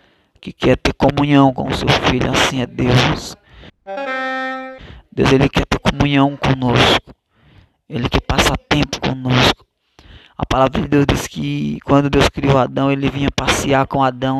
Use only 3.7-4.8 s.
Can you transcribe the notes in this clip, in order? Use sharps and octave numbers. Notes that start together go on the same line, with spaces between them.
G3
C#4
C4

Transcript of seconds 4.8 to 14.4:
Deus ele quer ter comunhão conosco. Ele quer passar tempo conosco. A palavra de Deus diz que quando Deus criou Adão, ele vinha passear com Adão